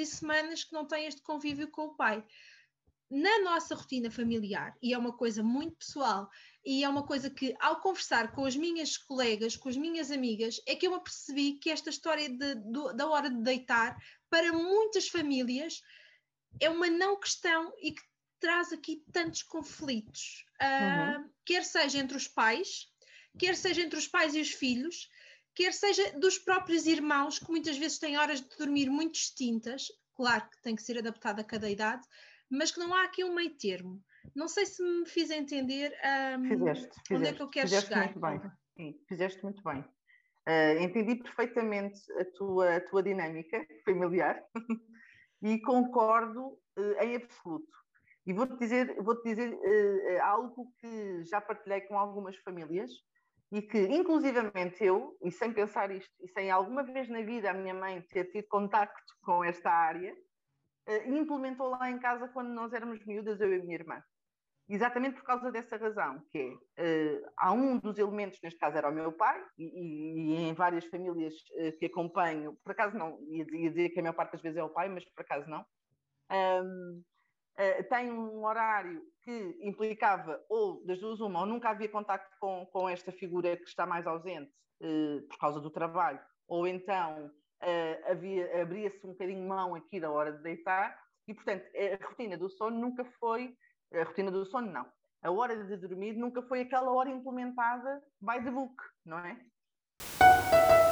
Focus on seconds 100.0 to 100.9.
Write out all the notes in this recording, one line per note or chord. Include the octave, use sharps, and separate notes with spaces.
F#5
E5
E5